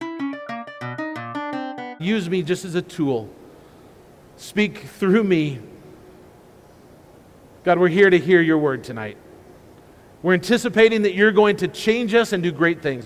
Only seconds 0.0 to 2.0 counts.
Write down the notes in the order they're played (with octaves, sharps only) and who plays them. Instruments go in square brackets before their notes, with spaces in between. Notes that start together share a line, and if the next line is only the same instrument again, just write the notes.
[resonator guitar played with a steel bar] E4
C#4
D5
A#3
D5
B2
D#4
A#2
D4
C4
B3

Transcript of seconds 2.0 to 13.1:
use me just as a tool. Speak through me. God, we're here to hear your word tonight. We're anticipating that you're going to change us and do great things.